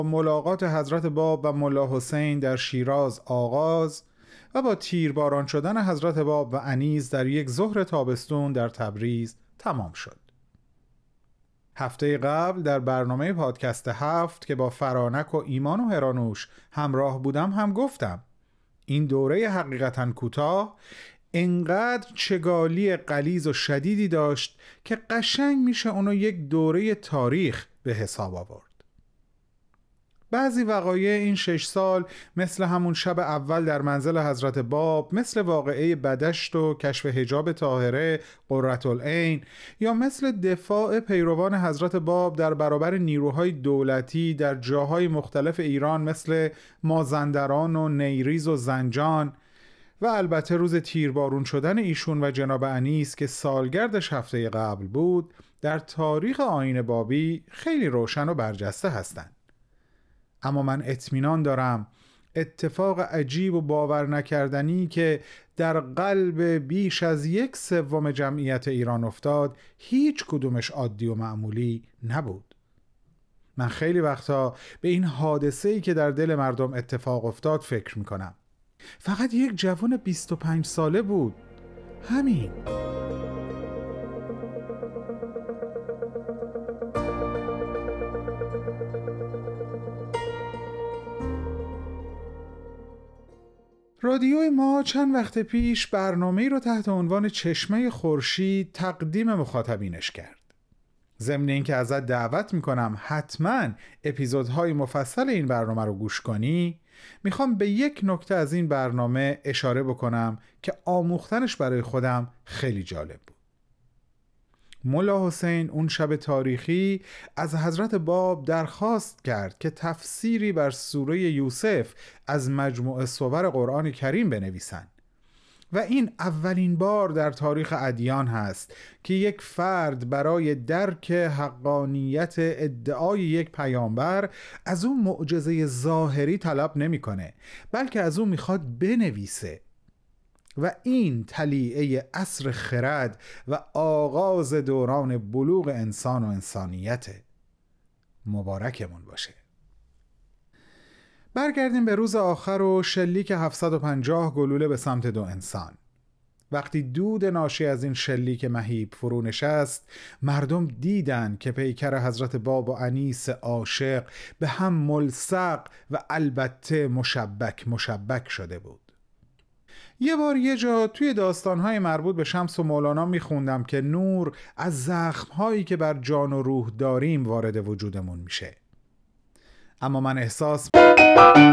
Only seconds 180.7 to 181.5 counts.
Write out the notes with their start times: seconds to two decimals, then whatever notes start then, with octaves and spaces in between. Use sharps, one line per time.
180.74 D#4 F4 B4 F5
180.97 D#4 F#5 D#7
181.15 F4 B4 G5 D6 E6
181.34 D3 D4 F#5 F#6 D7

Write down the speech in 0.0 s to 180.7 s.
ملاقات حضرت باب و ملا حسین در شیراز آغاز و با تیرباران شدن حضرت باب و انیز در یک ظهر تابستون در تبریز تمام شد. هفته قبل در برنامه پادکست هفت که با فرانک و ایمان و هرانوش همراه بودم هم گفتم این دوره حقیقتا کوتاه انقدر چگالی قلیز و شدیدی داشت که قشنگ میشه اونو یک دوره تاریخ به حساب آورد. بعضی وقایع این شش سال مثل همون شب اول در منزل حضرت باب مثل واقعه بدشت و کشف هجاب طاهره قررت العین یا مثل دفاع پیروان حضرت باب در برابر نیروهای دولتی در جاهای مختلف ایران مثل مازندران و نیریز و زنجان. و البته روز تیربارون شدن ایشون و جناب انیس که سالگردش هفته قبل بود در تاریخ آین بابی خیلی روشن و برجسته هستند. اما من اطمینان دارم. اتفاق عجیب و باور نکردنی که در قلب بیش از یک سوم جمعیت ایران افتاد هیچ کدومش عادی و معمولی نبود. من خیلی وقتا به این حادثه ای که در دل مردم اتفاق افتاد فکر می‌کنم. فقط یک جوان 25 ساله بود. همین. رادیوی ما چند وقت پیش برنامه رو تحت عنوان چشمه خورشید تقدیم مخاطبینش کرد. ضمن اینکه ازت دعوت می‌کنم حتما اپیزودهای مفصل این برنامه رو گوش کنی می‌خوام به یک نکته از این برنامه اشاره بکنم که آموختنش برای خودم خیلی جالب بود. ملا حسین اون شب تاریخی از حضرت باب درخواست کرد که تفسیری بر سوره یوسف از مجموع صور قرآن کریم بنویسند. و این اولین بار در تاریخ ادیان هست که یک فرد برای درک حقانیت ادعای یک پیامبر از اون معجزه ظاهری طلب نمی‌کنه بلکه از اون می‌خواد بنویسه. و این تلیعه اصر خرد و آغاز دوران بلوغ انسان و انسانیت. مبارکمون باشه. برگردیم به روز آخر و شلیک 750 گلوله به سمت دو انسان. وقتی دود ناشی از این شلیک مهیب فرو نشست مردم دیدن که پیکر حضرت باب و انیس عاشق به هم ملصق و البته مشبک مشبک شده بود. یه بار یه جا توی داستانهای مربوط به شمس و مولانا میخوندم که نور از زخمهایی که بر جان و روح داریم وارد وجودمون میشه. اما من احساس